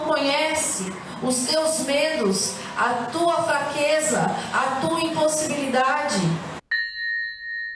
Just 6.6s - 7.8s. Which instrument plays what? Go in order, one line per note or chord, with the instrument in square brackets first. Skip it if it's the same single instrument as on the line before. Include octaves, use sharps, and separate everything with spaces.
[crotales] A6 A#6